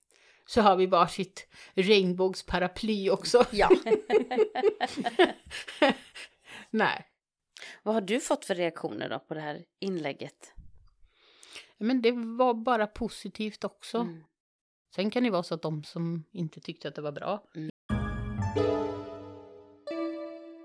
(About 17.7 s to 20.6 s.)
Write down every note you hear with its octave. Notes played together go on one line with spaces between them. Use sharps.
G#1 C#2 A#2 G#3 D6 G#6
G2 A5
D4 G#4 A4 B4 D#5 E5
E4 D5